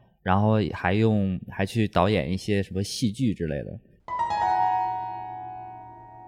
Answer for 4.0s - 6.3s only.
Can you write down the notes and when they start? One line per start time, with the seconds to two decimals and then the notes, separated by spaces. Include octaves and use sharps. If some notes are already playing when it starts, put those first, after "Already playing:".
4.08 B5
4.19 A#5
4.30 G#5
4.41 F#5 A#5